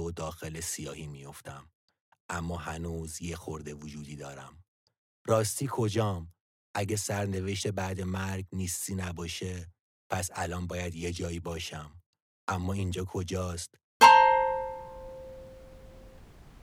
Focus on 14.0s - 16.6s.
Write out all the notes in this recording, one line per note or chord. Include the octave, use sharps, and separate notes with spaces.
C5 A5 A#5 C6